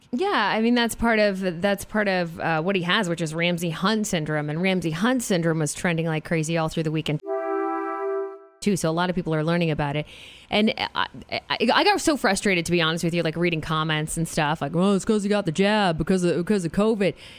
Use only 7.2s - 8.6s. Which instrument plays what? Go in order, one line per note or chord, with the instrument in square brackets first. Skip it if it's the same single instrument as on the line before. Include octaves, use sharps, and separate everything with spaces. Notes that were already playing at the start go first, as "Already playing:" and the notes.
[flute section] E4 G4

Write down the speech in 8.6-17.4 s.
too. So a lot of people are learning about it, and I, I, I got so frustrated to be honest with you, like reading comments and stuff, like, "Well, it's because he got the jab because of because of COVID."